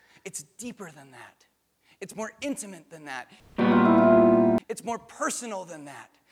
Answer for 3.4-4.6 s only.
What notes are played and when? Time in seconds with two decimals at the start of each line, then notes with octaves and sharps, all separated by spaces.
3.58 A#2 G3 B3 F#4
3.72 F4
3.85 E4
3.98 F4